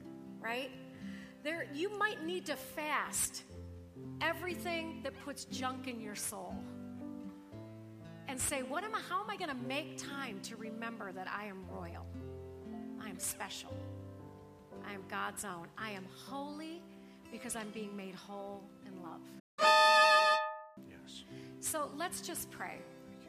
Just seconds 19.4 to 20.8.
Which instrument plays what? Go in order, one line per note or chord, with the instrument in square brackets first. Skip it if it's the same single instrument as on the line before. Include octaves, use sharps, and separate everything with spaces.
[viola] D#5 A5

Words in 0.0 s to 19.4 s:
Right? There you might need to fast everything that puts junk in your soul and say, what am I, how am I going to make time to remember that I am royal? I am special. I am God's own. I am holy because I'm being made whole in love.